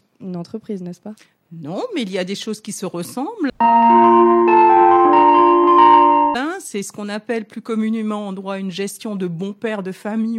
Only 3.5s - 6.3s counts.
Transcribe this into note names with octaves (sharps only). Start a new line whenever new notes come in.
A#3 A#5
A#5
F4
C6
F4
A#5
A4 A5
G5
F4
C6
D4
A#5
F4 C6
D4 C6
A#5
D4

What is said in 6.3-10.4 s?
Hein. C'est ce qu'on appelle plus communément en droit une gestion de bon père de famille,